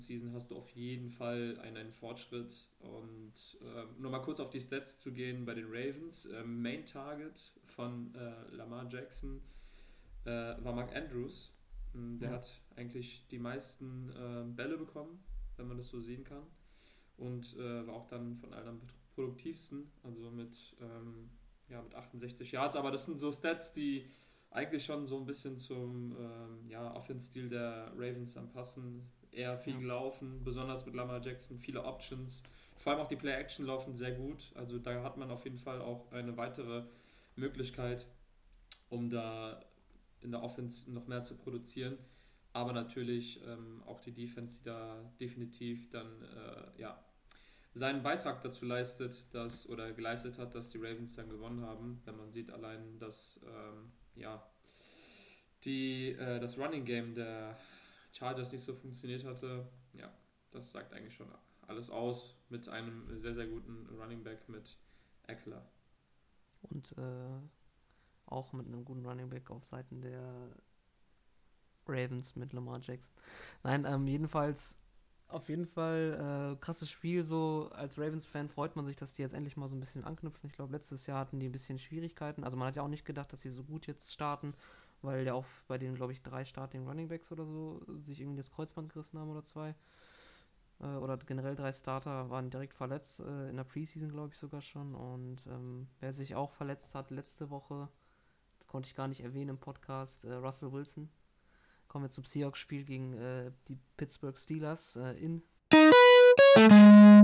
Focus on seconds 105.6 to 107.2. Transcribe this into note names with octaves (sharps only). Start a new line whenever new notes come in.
D#4
B4
C#5
A3
G#3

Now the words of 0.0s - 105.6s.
Season, hast du auf jeden Fall einen, einen Fortschritt. Und äh, nochmal kurz auf die Stats zu gehen bei den Ravens. Äh, Main Target von äh, Lamar Jackson äh, war Mark Andrews. Hm, der ja. hat eigentlich die meisten äh, Bälle bekommen, wenn man das so sehen kann. Und äh, war auch dann von allen am produktivsten, also mit, ähm, ja, mit 68 Yards. Aber das sind so Stats, die eigentlich schon so ein bisschen zum ähm, ja, Offense-Stil der Ravens anpassen. Eher viel ja. gelaufen, besonders mit Lamar Jackson, viele Options. Vor allem auch die Play-Action laufen sehr gut. Also da hat man auf jeden Fall auch eine weitere Möglichkeit, um da in der Offense noch mehr zu produzieren. Aber natürlich ähm, auch die Defense, die da definitiv dann äh, ja, seinen Beitrag dazu leistet, dass oder geleistet hat, dass die Ravens dann gewonnen haben. Wenn man sieht allein, dass ähm, ja, die, äh, das Running Game der Chargers nicht so funktioniert hatte, ja, das sagt eigentlich schon alles aus mit einem sehr, sehr guten Running Back mit Eckler. Und äh, auch mit einem guten Running Back auf Seiten der Ravens mit Lamar Jackson. Nein, ähm, jedenfalls auf jeden Fall äh, krasses Spiel. So als Ravens-Fan freut man sich, dass die jetzt endlich mal so ein bisschen anknüpfen. Ich glaube, letztes Jahr hatten die ein bisschen Schwierigkeiten. Also man hat ja auch nicht gedacht, dass sie so gut jetzt starten, weil ja auch bei den, glaube ich, drei Starting Running Backs oder so sich irgendwie das Kreuzband gerissen haben oder zwei. Äh, oder generell drei Starter waren direkt verletzt, äh, in der Preseason, glaube ich, sogar schon. Und ähm, wer sich auch verletzt hat letzte Woche, konnte ich gar nicht erwähnen im Podcast, äh, Russell Wilson Kommen wir zum Seahawks-Spiel gegen äh, die Pittsburgh Steelers äh, in